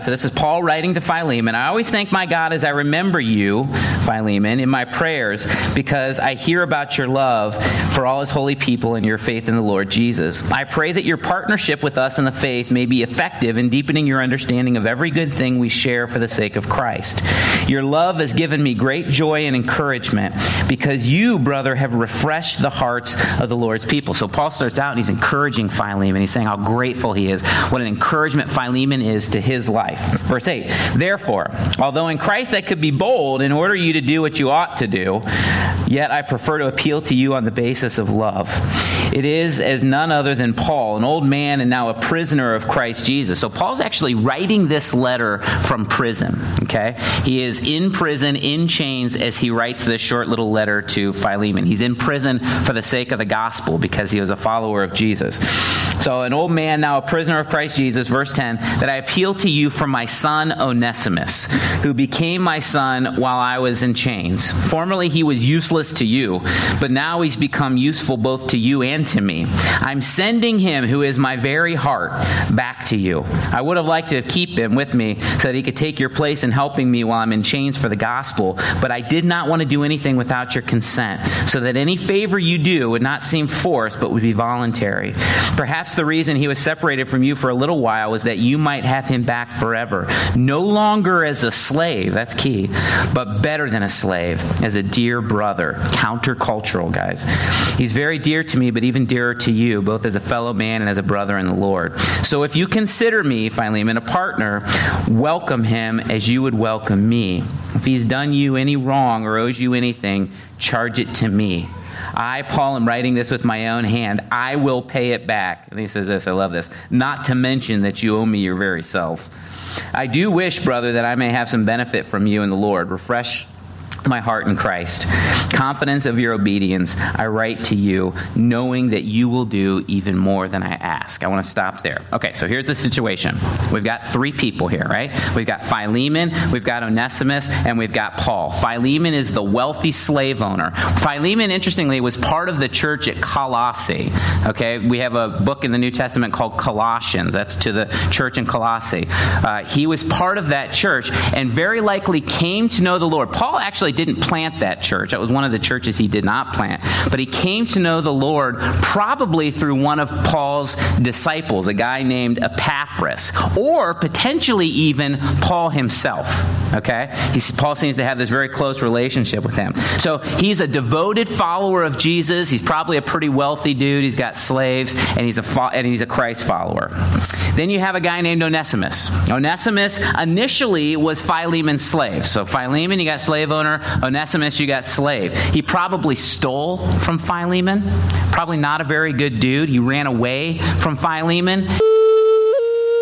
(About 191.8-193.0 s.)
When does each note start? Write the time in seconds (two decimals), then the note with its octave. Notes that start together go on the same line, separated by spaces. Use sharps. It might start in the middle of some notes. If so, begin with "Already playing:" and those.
Already playing: A4
192.53 C#5
192.59 A#4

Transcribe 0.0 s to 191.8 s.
So this is Paul writing to Philemon. I always thank my God as I remember you, Philemon, in my prayers because I hear about your love for all his holy people and your faith in the Lord Jesus. I pray that your partnership with us in the faith may be effective in deepening your understanding of every good thing we share for the sake of Christ. Your love has given me great joy and encouragement because you, brother, have refreshed the hearts of the Lord's people. So Paul starts out and he's encouraging Philemon. He's saying how grateful he is. What an encouragement Philemon is to his life. Verse 8 Therefore, although in Christ I could be bold in order you to do what you ought to do, yet I prefer to appeal to you on the basis of love. It is as none other than Paul, an old man and now a prisoner of Christ Jesus. So Paul's actually writing this letter from prison, okay? He is in prison, in chains, as he writes this short little letter to Philemon. He's in prison for the sake of the gospel because he was a follower of Jesus. So, an old man, now a prisoner of Christ Jesus, verse 10, that I appeal to you for my son Onesimus, who became my son while I was in chains. Formerly he was useless to you, but now he's become useful both to you and to me. I'm sending him, who is my very heart, back to you. I would have liked to keep him with me so that he could take your place in helping me while I'm in chains for the gospel, but I did not want to do anything without your consent, so that any favor you do would not seem forced, but would be voluntary. Perhaps the reason he was separated from you for a little while was that you might have him back forever, no longer as a slave, that's key, but better than a slave, as a dear brother. Countercultural, guys. He's very dear to me, but even dearer to you, both as a fellow man and as a brother in the Lord. So if you consider me, Philemon, a partner, welcome him as you would welcome me. If he's done you any wrong or owes you anything, charge it to me. I, Paul, am writing this with my own hand. I will pay it back. And he says this, I love this. Not to mention that you owe me your very self. I do wish, brother, that I may have some benefit from you in the Lord. Refresh my heart in Christ. Confidence of your obedience, I write to you, knowing that you will do even more than I ask. I want to stop there. Okay, so here's the situation. We've got three people here, right? We've got Philemon, we've got Onesimus, and we've got Paul. Philemon is the wealthy slave owner. Philemon, interestingly, was part of the church at Colossae. Okay, we have a book in the New Testament called Colossians. That's to the church in Colossae. Uh, he was part of that church and very likely came to know the Lord. Paul actually didn't plant that church. That was one of the churches he did not plant. But he came to know the Lord probably through one of Paul's disciples, a guy named Epaphras, or potentially even Paul himself. Okay? He's, Paul seems to have this very close relationship with him. So he's a devoted follower of Jesus. He's probably a pretty wealthy dude. He's got slaves, and he's a, fo- and he's a Christ follower. Then you have a guy named Onesimus. Onesimus initially was Philemon's slave. So Philemon, you got slave owner. Onesimus, you got slave. He probably stole from Philemon. Probably not a very good dude. He ran away from Philemon.